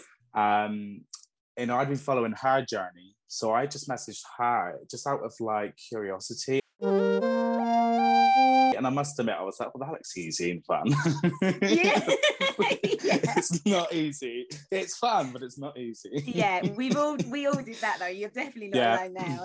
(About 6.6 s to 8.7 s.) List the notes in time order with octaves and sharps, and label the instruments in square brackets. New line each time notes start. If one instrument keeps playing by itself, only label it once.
[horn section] G3 [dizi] A#4
[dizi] G4
A#4
[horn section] A#3 [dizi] C5
[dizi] G5
F5
G5
[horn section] C4